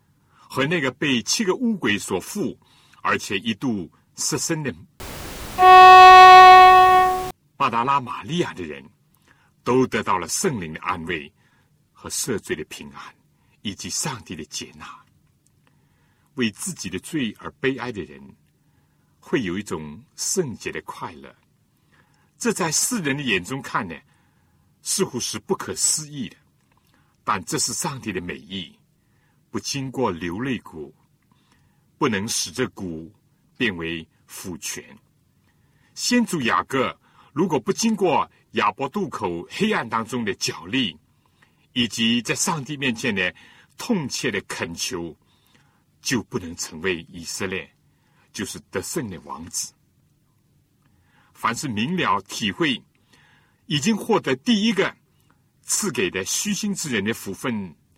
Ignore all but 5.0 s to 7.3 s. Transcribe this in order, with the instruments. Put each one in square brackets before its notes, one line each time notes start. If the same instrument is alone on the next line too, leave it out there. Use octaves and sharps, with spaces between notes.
[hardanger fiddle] F#4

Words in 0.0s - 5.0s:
和那个被七个乌鬼所缚，而且一度失身的